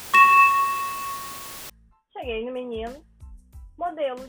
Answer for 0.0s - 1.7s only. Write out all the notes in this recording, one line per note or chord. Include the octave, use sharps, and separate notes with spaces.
C#6 A#6 E7